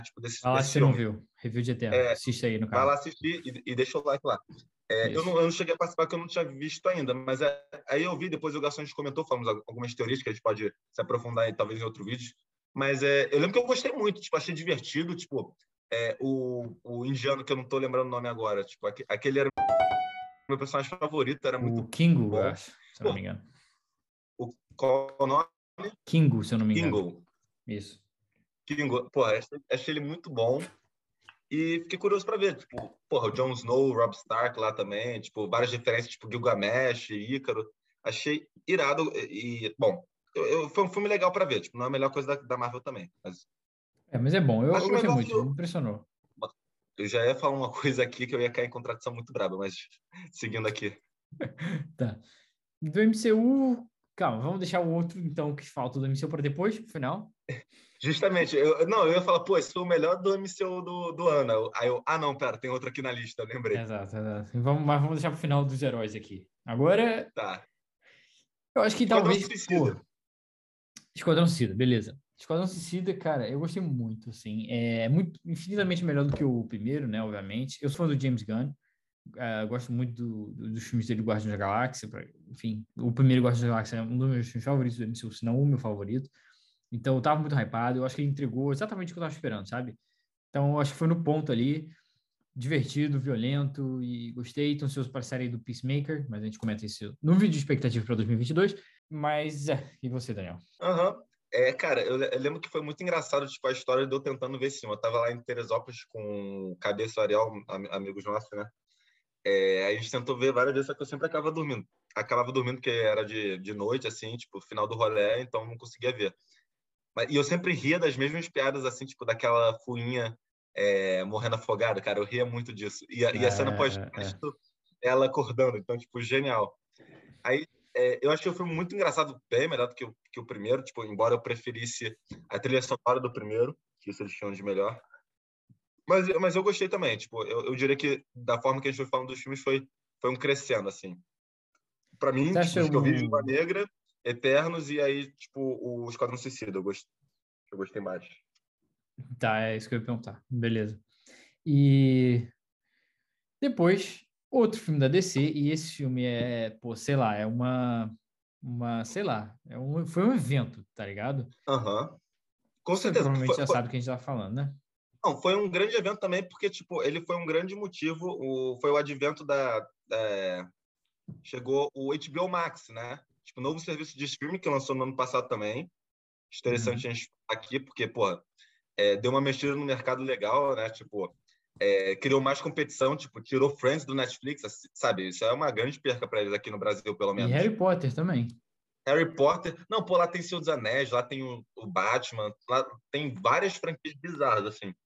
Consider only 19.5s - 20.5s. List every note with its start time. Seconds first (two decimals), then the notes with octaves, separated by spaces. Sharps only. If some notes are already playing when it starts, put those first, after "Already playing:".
19.58 G5
19.69 E5
19.80 F#5
19.91 F#5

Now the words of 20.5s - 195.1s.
meu personagem favorito, era muito. O Kingo, bom. acho, se eu não me engano. O, qual o nome? Kingo, se eu não me engano. Kingo. Isso. Kingo, pô, achei, achei ele muito bom. E fiquei curioso para ver, tipo, porra, o Jon Snow, o Rob Stark lá também, tipo, várias referências, tipo, Gilgamesh, Ícaro. Achei irado e, bom, eu, eu, foi um filme legal para ver, tipo, não é a melhor coisa da, da Marvel também, mas... É, mas é bom, eu, eu gostei muito, me impressionou. Eu já ia falar uma coisa aqui que eu ia cair em contradição muito braba, mas seguindo aqui. tá. Do MCU, calma, vamos deixar o outro, então, que falta do MCU para depois, no final. Justamente, eu, não, eu ia falar, pô, esse foi o melhor do MCU do, do ano. Aí eu, ah, não, pera, tem outro aqui na lista, lembrei. Exato, exato. Vamos, mas vamos deixar para o final dos heróis aqui. Agora. Tá. Eu acho que Esquadrão talvez. Suicida. Pô, Esquadrão Suicida, beleza. Esquadrão Suicida, cara, eu gostei muito, assim. É muito, infinitamente melhor do que o primeiro, né, obviamente. Eu sou fã do James Gunn. Uh, gosto muito do, do, dos filmes dele, Guardiões da Galáxia. Pra, enfim, o primeiro Guardiões da Galáxia é um dos meus filmes favoritos do MCU, se não o meu favorito. Então, eu tava muito hypado. Eu acho que ele entregou exatamente o que eu tava esperando, sabe? Então, eu acho que foi no ponto ali. divertido, violento e gostei. Estou ansioso para a série do Peacemaker, mas a gente comenta isso no vídeo de expectativa para 2022. Mas, é, e você, Daniel? Aham. Uhum. É, cara, eu, eu, lembro que foi muito engraçado, tipo, a história de eu tentando ver filme. Eu tava lá em Teresópolis com o Cabeça Ariel, amigos nossos, né? É, a gente tentou ver várias vezes, só que eu sempre acabava dormindo. Acabava dormindo porque era de, de noite, assim, tipo, final do rolê, então não conseguia ver. Mas, e eu sempre ria das mesmas piadas, assim, tipo, daquela fuinha é, morrendo afogada, cara. Eu ria muito disso. E, e a cena é, pós-crédito, é. ela acordando, então, tipo, genial. Aí é, eu achei o filme muito engraçado, bem melhor do que o, que o primeiro, tipo, embora eu preferisse a trilha sonora do primeiro, que isso eles tinham de melhor. Mas, mas eu gostei também, tipo, eu, eu diria que da forma que a gente foi falando dos filmes foi, foi um crescendo, assim. Para mim, tipo, que eu vi Viva Negra, Eternos e aí, tipo, o Esquadrão Suicida, eu gostei, eu gostei mais. Tá, é isso que eu ia perguntar. Beleza. E depois, outro filme da DC, e esse filme é, pô, sei lá, é uma, uma sei lá, é um, foi um evento, tá ligado? Aham. Uhum. Com Você certeza. provavelmente foi, já sabe o que a gente tá falando, né? Não, foi um grande evento também, porque, tipo, ele foi um grande motivo, o, foi o advento da, da chegou o HBO Max, né? Tipo, novo serviço de streaming que lançou no ano passado também. Interessante uhum. a gente aqui, porque, pô, é, deu uma mexida no mercado legal, né? Tipo, é, criou mais competição, tipo, tirou Friends do Netflix, sabe? Isso é uma grande perca para eles aqui no Brasil, pelo menos. E Harry Potter também. Harry Potter, não, pô, lá tem Senhor dos Anéis, lá tem o, o Batman, lá tem várias franquias bizarras, assim.